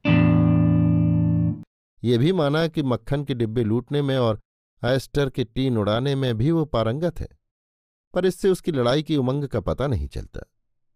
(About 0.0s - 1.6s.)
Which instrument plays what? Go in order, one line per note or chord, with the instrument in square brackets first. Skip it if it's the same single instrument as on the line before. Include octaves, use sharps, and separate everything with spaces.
[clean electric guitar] E2 A2 D4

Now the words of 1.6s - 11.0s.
ये भी माना कि मक्खन के डिब्बे लूटने में और आयस्टर के टीन उड़ाने में भी वो पारंगत है, पर इससे उसकी लड़ाई की उमंग का पता नहीं चलता।